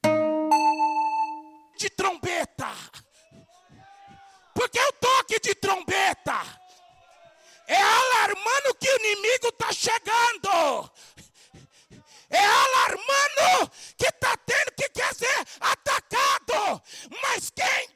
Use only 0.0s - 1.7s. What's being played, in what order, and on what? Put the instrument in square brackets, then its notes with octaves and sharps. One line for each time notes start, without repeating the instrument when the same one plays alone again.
[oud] D#4
[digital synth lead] A5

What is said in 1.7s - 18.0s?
de trombeta? Porque o toque de trombeta é alarmando que o inimigo está chegando. É alarmando que está tendo que quer ser atacado. Mas quem